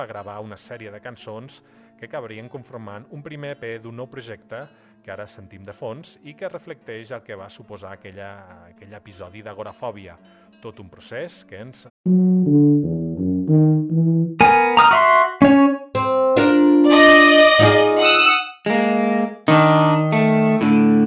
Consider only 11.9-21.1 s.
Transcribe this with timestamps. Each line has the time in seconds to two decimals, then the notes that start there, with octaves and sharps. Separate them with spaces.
12.06 F#3
12.46 D3
12.83 E2
13.18 F#2
13.48 D#3
13.91 E3
14.41 B3 A#4 G#5
14.77 A#5 D#6 F6
14.91 F#4 E5 C6
15.42 C#4 C#5
15.95 C4
16.36 D4 F4 A#4
16.87 D5 D#5
17.59 D#4 F4 G#4
17.98 F#5 D#6 E6
18.66 G#3 A#3
19.48 D#3 D4 D#4
20.12 A3
20.61 A2 D3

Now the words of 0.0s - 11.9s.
va gravar una sèrie de cançons que acabarien conformant un primer EP d'un nou projecte que ara sentim de fons i que reflecteix el que va suposar aquella, aquell episodi d'agorafòbia, tot un procés que ens